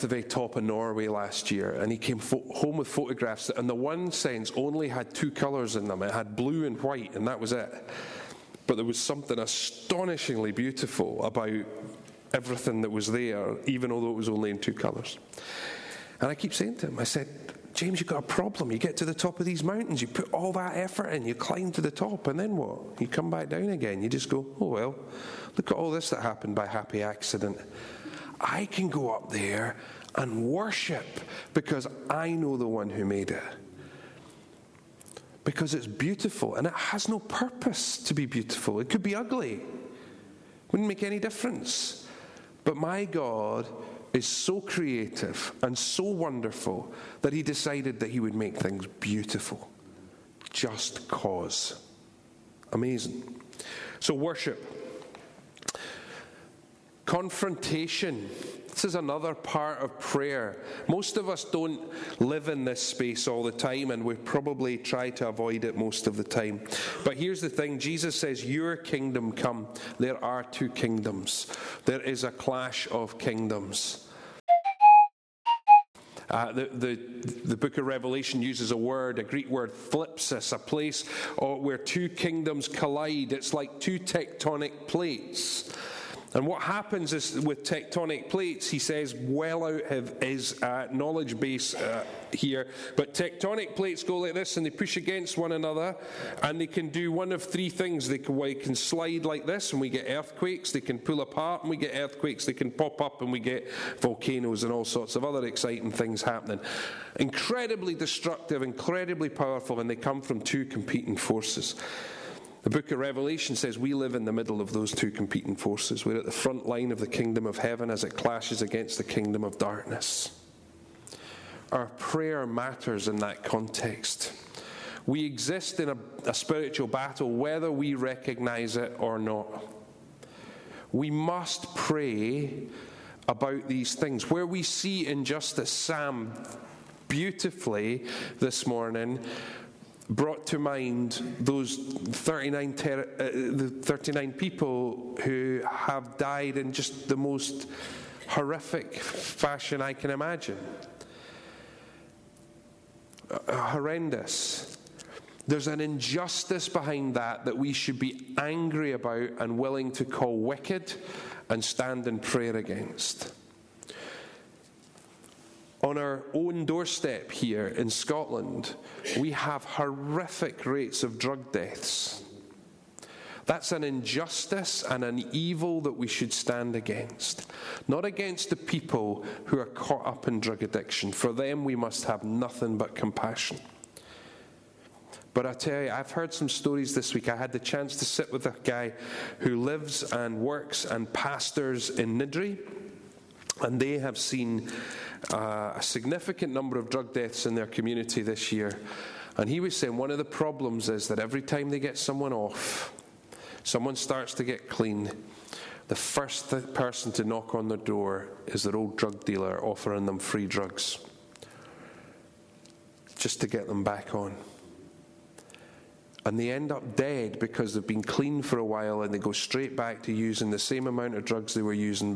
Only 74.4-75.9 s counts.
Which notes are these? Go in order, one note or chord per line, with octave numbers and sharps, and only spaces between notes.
F5
G5
G#5
A#5
G#5